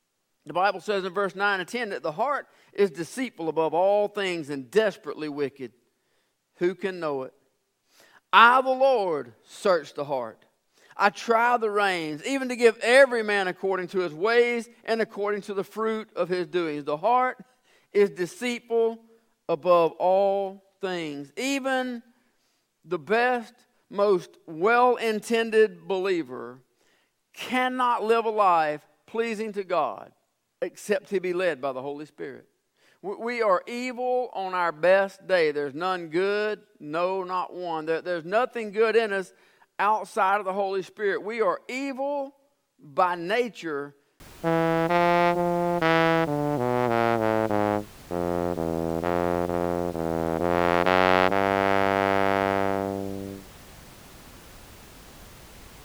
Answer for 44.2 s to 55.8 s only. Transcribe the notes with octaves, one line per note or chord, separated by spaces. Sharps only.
E3
F3
F3
E3
D3
B2
A#2
A2
G#2
F2
E2
F2
F2
E2
F2
F#2
G2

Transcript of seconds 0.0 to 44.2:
the Bible says in verse 9 and 10 that the heart is deceitful above all things and desperately wicked. Who can know it? I, the Lord, search the heart. I try the reins, even to give every man according to his ways and according to the fruit of his doings. The heart is deceitful above all things. Even the best, most well intended believer cannot live a life pleasing to God except to be led by the Holy Spirit. We are evil on our best day. There's none good, no, not one. There's nothing good in us outside of the Holy Spirit. We are evil by nature,